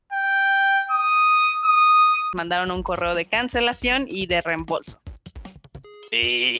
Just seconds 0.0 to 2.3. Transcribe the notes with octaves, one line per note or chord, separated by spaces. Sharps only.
G5
D#6
D#6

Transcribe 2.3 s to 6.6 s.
mandaron un correo de cancelación y de reembolso. Y